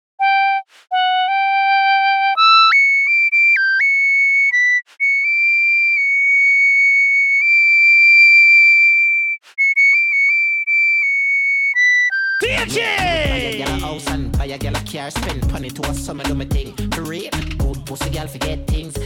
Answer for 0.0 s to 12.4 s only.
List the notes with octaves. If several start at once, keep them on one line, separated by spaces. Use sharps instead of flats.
G5
F#5
G5
E6
C#7
D7
D7
G6
C#7
B6
C#7
D7
C#7
D7
C#7
C#7
D7
C#7
D7
D7
C#7
B6
G6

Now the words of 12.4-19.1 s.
CJ! Buy a girl a house and buy a girl a car, spend money to a summer do me thing. For real, good pussy girl, forget things.